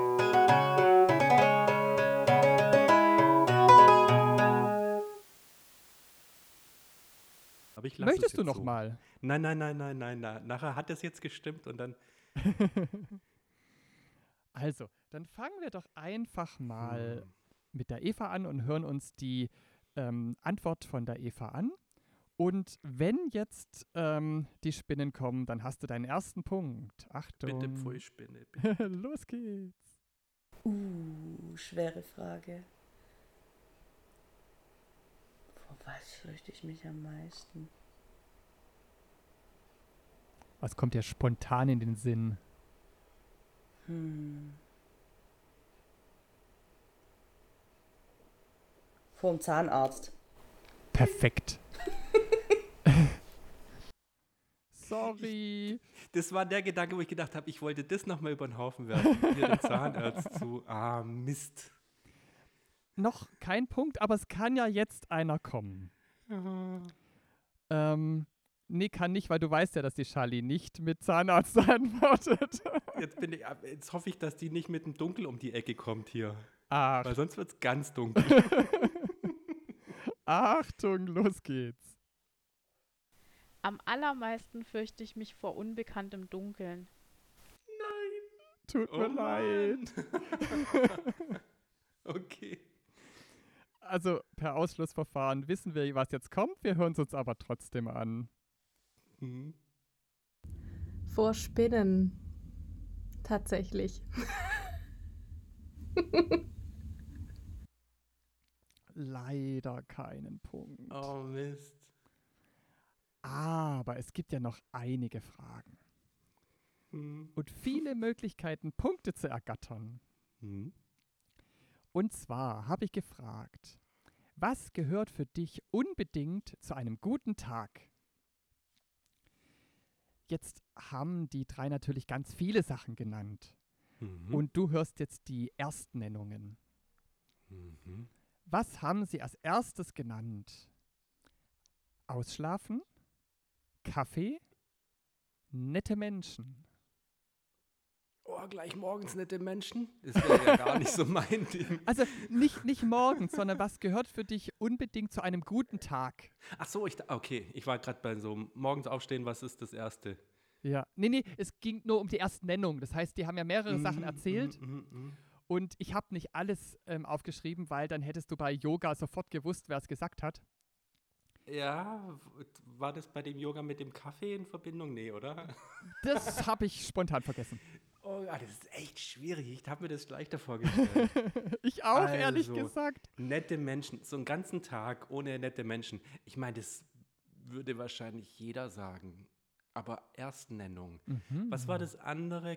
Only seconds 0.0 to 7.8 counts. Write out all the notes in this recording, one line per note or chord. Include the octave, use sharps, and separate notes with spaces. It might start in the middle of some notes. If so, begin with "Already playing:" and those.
Already playing: B2
G#3 G#4
F#4
C#3 F#4
F#3
C#3 E4
C#4
B3
G#3 C#4
C#3 C#4
G#3
C#3 B3
C#4
G#3
C#4
G#3 E4
C#3
B2 F#4
B4
G#3
G#4
B2
G#3